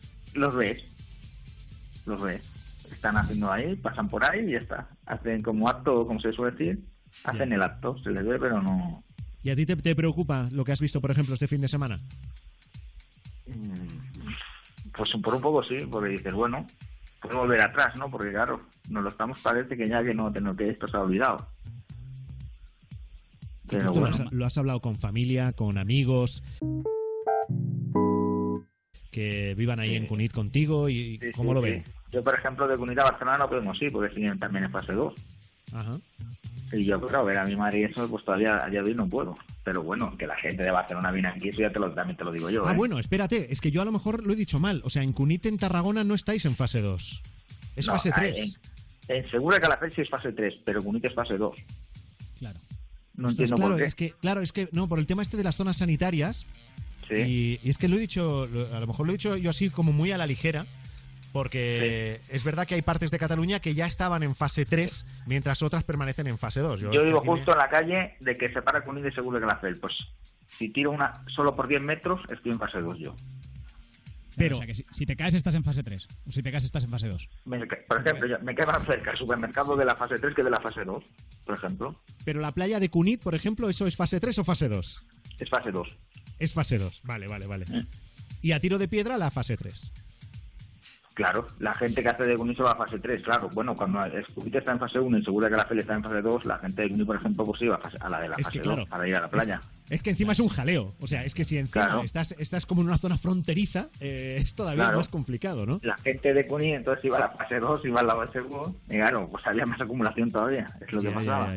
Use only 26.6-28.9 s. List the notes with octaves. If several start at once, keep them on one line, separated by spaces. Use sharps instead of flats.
C2 C3 D#4
A4
A4 E5 F5 G5
A#2 C#3 F3
G2 F#3 B3 D#4 G#4 B5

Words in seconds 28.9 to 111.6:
que vivan ahí en Cunit contigo y sí, cómo sí, lo sí. ven? Yo, por ejemplo, de Comunidad Barcelona no podemos ir, porque siguen también en fase 2. Ajá. Y yo, claro, ver a mi madre y eso, pues todavía a día de hoy no puedo. Pero bueno, que la gente de Barcelona viene aquí, eso ya te lo, también te lo digo yo. Ah, ¿eh? bueno, espérate, es que yo a lo mejor lo he dicho mal. O sea, en Cunit, en Tarragona, no estáis en fase 2. Es No, fase ah, 3. En, en Segura que la fecha es fase 3, pero Cunit es fase 2. Claro. No Ostras, entiendo claro, por qué. Es que, claro, es que, no, por el tema este de las zonas sanitarias. Y, y es que lo he dicho, a lo mejor lo he dicho yo así como muy a la ligera. Porque es verdad que hay partes de Cataluña que ya estaban en fase 3, mientras otras permanecen en fase 2. Yo me- justo en la calle de que separa Cunit de Segura de Calafell. Pues si tiro una solo por 10 metros, estoy en fase 2 yo. Pero- o sea que si, si te caes estás en fase 3. O si te caes estás en fase 2. Me por ejemplo, yo- me queda más cerca el supermercado de la fase 3 que de la fase 2, por ejemplo. Pero la playa de Cunit, por ejemplo, ¿eso es fase 3 o fase 2? Es fase 2. Es fase 2. Vale, vale, vale. Mm. Y a tiro de piedra la fase 3. Claro, la gente que hace de Cunit se va a fase 3, claro. Bueno, cuando Scooby está en fase 1 y seguro que la Feli está en fase 2, la gente de Cunit, por ejemplo, pues iba a la de la Es fase que, 2 claro, para ir a la playa. Es que encima es un jaleo. O sea, es que si encima Claro. estás, estás como en una zona fronteriza, eh, es todavía Claro. más complicado, ¿no? La gente de Cunit entonces iba a la fase 2, iba a la fase 1, y claro, pues había más acumulación todavía, es lo que Ya, pasaba.